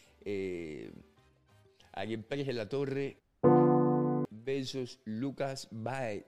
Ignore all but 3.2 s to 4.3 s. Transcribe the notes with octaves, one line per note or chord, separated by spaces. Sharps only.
D3 F3 B3 F4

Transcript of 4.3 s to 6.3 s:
versus Lucas Bae